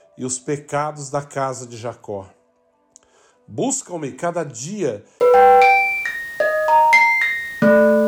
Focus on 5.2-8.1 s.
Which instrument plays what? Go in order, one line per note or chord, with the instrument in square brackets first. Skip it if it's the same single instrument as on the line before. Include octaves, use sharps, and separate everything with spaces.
[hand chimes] B4
G5
D7
A#6
D#5
A#5
C7
A#6
A3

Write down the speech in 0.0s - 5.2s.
e os pecados da casa de Jacó. Buscam-me cada dia